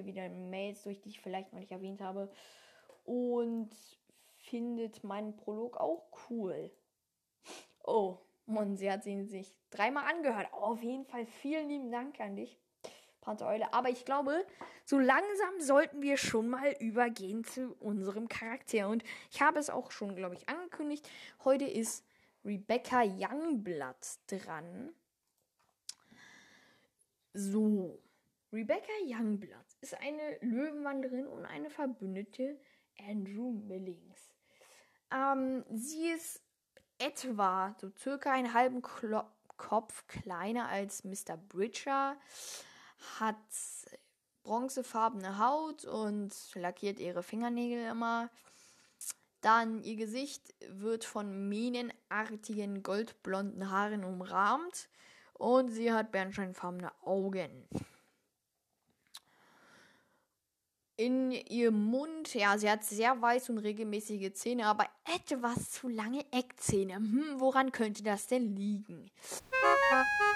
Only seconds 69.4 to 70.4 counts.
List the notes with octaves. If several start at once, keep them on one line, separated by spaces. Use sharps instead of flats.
C5
F4 G#4 C#5
A#5
C4 G#5
G#4